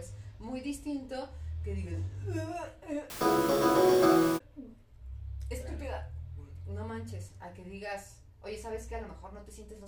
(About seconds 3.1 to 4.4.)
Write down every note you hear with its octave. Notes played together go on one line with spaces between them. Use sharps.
C#2 B3 E4
C#2 C#4
B3 E4
B2 C#4
C#4
E3 B3 E4